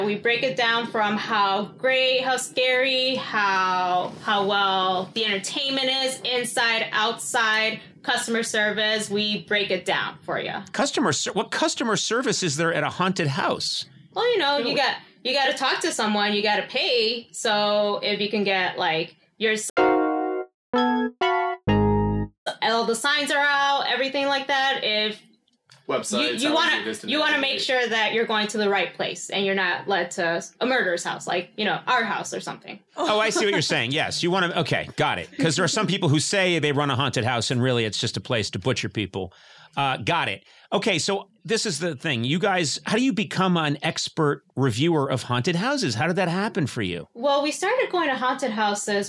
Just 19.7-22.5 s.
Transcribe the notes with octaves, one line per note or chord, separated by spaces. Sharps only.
D#4 F#4 A#4 C5 F5
B3 A4 G#6
F#4 F5 A5 B5 C#6
G#1 G#2 G#4 A#5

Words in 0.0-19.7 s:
We break it down from how great, how scary, how how well the entertainment is, inside, outside, customer service. We break it down for you. Customer, what customer service is there at a haunted house? Well, you know, you got you got to talk to someone. You got to pay. So if you can get like your